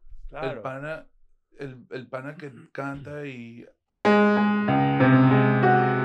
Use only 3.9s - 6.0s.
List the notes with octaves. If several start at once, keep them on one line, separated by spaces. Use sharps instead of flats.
G#3
G#3
C#2
C3
G#3
F#4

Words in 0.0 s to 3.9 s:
El Claro. pana, el, el pana que canta y